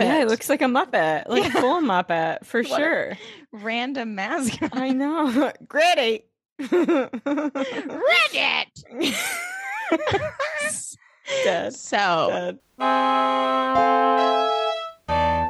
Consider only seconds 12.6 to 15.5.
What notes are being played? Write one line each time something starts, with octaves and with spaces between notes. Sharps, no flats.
C3 C4 G#4 E5 G#5
A4 F5 G#5
E5
E2 F#3 D#4 D5 A5